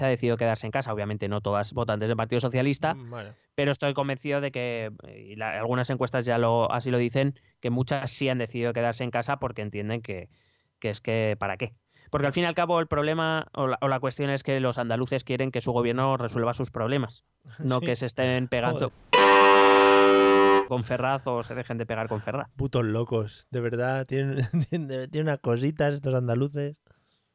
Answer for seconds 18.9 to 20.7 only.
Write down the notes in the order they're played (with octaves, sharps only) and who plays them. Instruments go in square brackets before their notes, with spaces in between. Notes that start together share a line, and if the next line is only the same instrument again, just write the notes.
[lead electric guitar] G4 B4